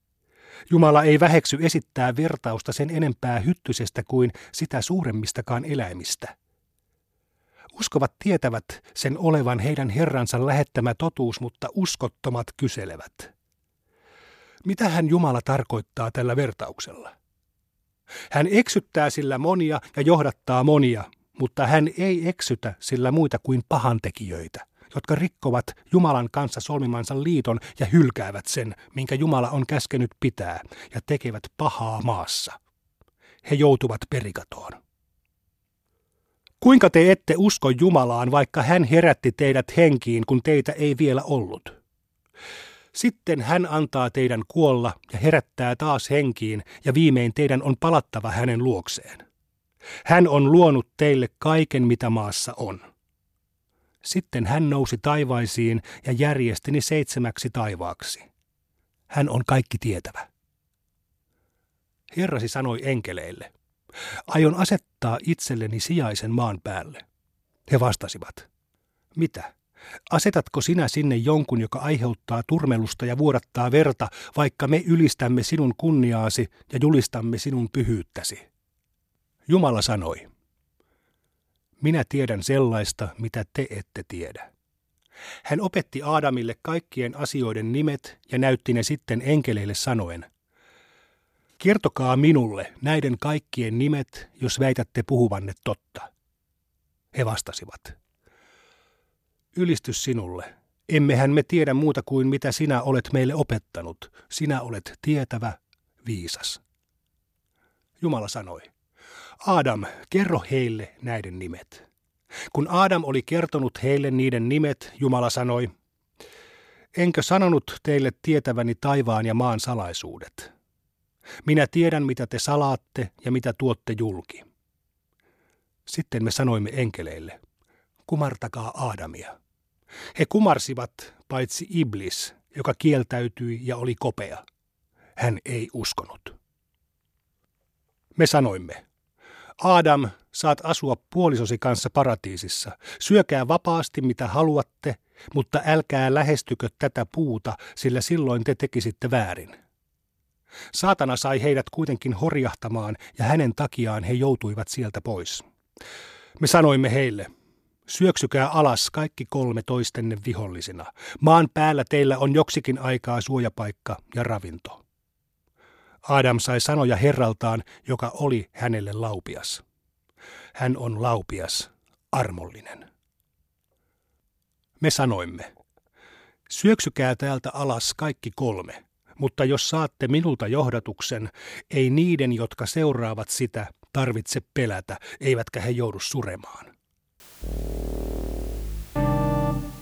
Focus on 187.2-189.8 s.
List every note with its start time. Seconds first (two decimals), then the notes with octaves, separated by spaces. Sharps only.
187.42 D#1 G#1
188.96 F#1 C3 D#3 G3 D4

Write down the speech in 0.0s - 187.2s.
Jumala ei väheksy esittää vertausta sen enempää hyttysestä kuin sitä suuremmistakaan eläimistä– Uskovat tietävät sen olevan heidän Herransa lähettämä totuus, mutta uskottomat kyselevät. Mitä hän Jumala tarkoittaa tällä vertauksella? Hän eksyttää sillä monia ja johdattaa monia, mutta hän ei eksytä sillä muita kuin pahantekijöitä, jotka rikkovat Jumalan kanssa solmimansa liiton ja hylkäävät sen, minkä Jumala on käskenyt pitää, ja tekevät pahaa maassa. He joutuvat perikatoon. Kuinka te ette usko Jumalaan, vaikka hän herätti teidät henkiin, kun teitä ei vielä ollut? Sitten hän antaa teidän kuolla ja herättää taas henkiin, ja viimein teidän on palattava hänen luokseen. Hän on luonut teille kaiken, mitä maassa on. Sitten hän nousi taivaisiin ja järjesti seitsemäksi taivaaksi. Hän on kaikki tietävä. Herrasi sanoi enkeleille– Aion asettaa itselleni sijaisen maan päälle. He vastasivat. Mitä? Asetatko sinä sinne jonkun, joka aiheuttaa turmelusta ja vuodattaa verta, vaikka me ylistämme sinun kunniaasi ja julistamme sinun pyhyyttäsi? Jumala sanoi, minä tiedän sellaista, mitä te ette tiedä. Hän opetti Aadamille kaikkien asioiden nimet ja näytti ne sitten enkeleille sanoen, Kertokaa minulle näiden kaikkien nimet, jos väitätte puhuvanne totta. He vastasivat. Ylistys sinulle. Emmehän me tiedä muuta kuin mitä sinä olet meille opettanut. Sinä olet tietävä, viisas. Jumala sanoi, Adam, kerro heille näiden nimet. Kun Adam oli kertonut heille niiden nimet, Jumala sanoi, Enkö sanonut teille tietäväni taivaan ja maan salaisuudet? Minä tiedän, mitä te salaatte ja mitä tuotte julki. Sitten me sanoimme enkeleille, kumartakaa Aadamia. He kumarsivat, paitsi Iblis, joka kieltäytyi ja oli kopea. Hän ei uskonut. Me sanoimme, Adam, saat asua puolisosi kanssa paratiisissa. Syökää vapaasti mitä haluatte, mutta älkää lähestykö tätä puuta, sillä silloin te tekisitte väärin. Saatana sai heidät kuitenkin horjahtamaan ja hänen takiaan he joutuivat sieltä pois. Me sanoimme heille, syöksykää alas kaikki kolme toistenne vihollisina. Maan päällä teillä on joksikin aikaa suojapaikka ja ravinto. Adam sai sanoja herraltaan, joka oli hänelle laupias. Hän on laupias, armollinen. Me sanoimme, syöksykää täältä alas kaikki kolme, mutta jos saatte minulta johdatuksen, ei niiden, jotka seuraavat sitä, tarvitse pelätä, eivätkä he joudu suremaan.